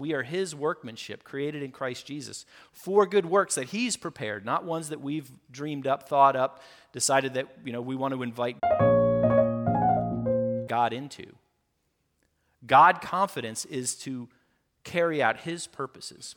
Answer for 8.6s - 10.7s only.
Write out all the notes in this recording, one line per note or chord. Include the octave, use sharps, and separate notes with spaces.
F5
D#5
A#1 C#5
A#2 D#5
C#5
D#5
A#1 F5
G#5
F#5
F5
D#5
A#2
C5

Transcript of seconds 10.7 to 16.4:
God into. God confidence is to carry out His purposes.